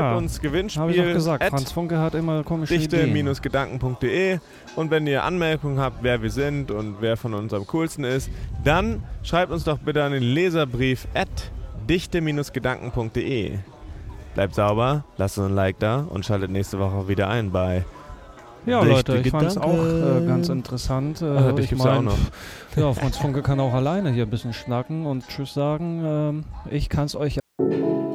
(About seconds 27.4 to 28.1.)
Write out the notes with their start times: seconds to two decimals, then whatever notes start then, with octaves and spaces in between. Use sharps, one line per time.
27.59 C#3 E3 G#3 F#4 A4
27.83 E4 G#4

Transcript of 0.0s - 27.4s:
Ja, uns Gewinnspiel. Habe ich doch gesagt. Franz Funke hat immer komische dichte-gedanken.de und wenn ihr Anmerkungen habt, wer wir sind und wer von uns am coolsten ist, dann schreibt uns doch bitte an den Leserbrief at dichte-gedanken.de. Bleibt sauber, lasst uns ein Like da und schaltet nächste Woche wieder ein bei Ja, Leute, ich fand es auch äh, ganz interessant. Äh, Ah, dich ich ja auch mein, noch. Ja, Franz Funke kann auch alleine hier ein bisschen schnacken und Tschüss sagen. Ähm, ich kann es euch